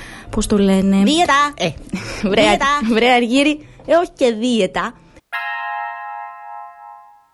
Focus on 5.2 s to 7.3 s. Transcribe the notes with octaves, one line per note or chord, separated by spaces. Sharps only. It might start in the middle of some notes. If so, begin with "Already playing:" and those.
F5 G#5 A#5 C6 E6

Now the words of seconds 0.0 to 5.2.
πώς το λένε... Δίαιτα! Ε, βρε, Αργύρι, ε, όχι και δίαιτα,